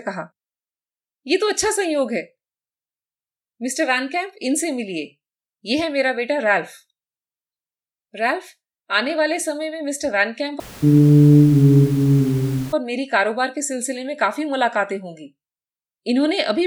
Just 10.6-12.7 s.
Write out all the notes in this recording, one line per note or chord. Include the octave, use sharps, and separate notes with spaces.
D3
C#3
C#3
C3